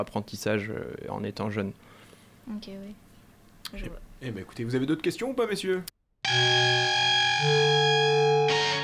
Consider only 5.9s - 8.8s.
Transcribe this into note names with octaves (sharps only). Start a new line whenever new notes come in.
B2 G5 G#5
D3
C#4 A#5